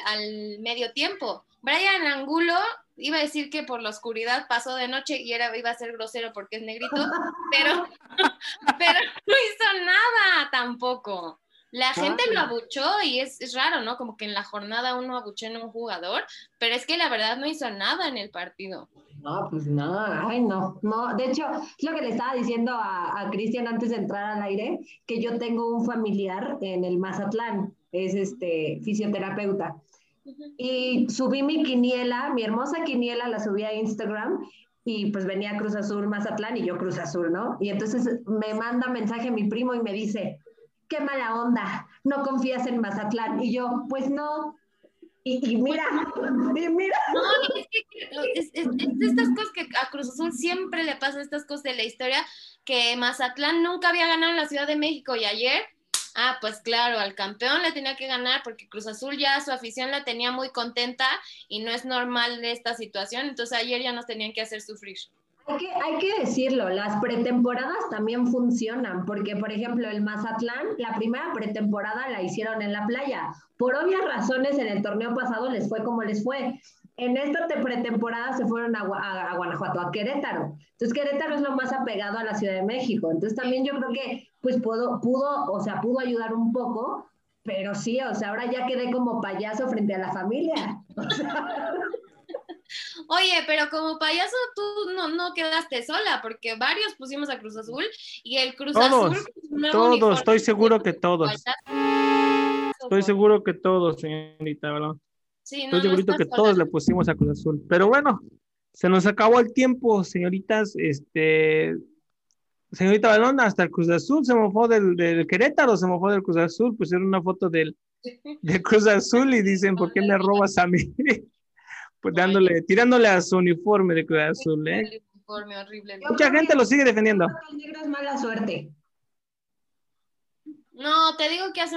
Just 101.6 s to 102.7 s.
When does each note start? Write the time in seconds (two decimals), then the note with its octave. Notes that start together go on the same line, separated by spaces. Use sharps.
101.70 C#4 G#4 A4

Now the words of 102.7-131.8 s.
estoy seguro que todos, señorita, ¿verdad? Sí, no, Estoy no segurito estás que sola. todos le pusimos a Cruz Azul. Pero bueno, se nos acabó el tiempo, señoritas. Este, señorita Balón, hasta el Cruz Azul se mofó del, del Querétaro, se mofó del Cruz Azul, pusieron una foto del, del Cruz Azul y dicen, ¿por qué me robas a mí? Pues dándole, tirándole a su uniforme de Cruz Azul, ¿eh? El uniforme horrible. Mucha gente lo sigue defendiendo. creo que el negro es mala suerte. No, te digo que hace